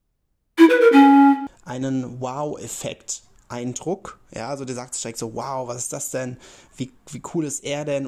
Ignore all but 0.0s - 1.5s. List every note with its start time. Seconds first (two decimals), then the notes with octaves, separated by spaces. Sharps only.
0.58 E4
0.70 B4
0.81 A#4
0.92 C#4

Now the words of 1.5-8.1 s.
einen Wow-Effekt, Eindruck, ja, also der sagt direkt so, wow, was ist das denn? Wie, wie cool ist er denn?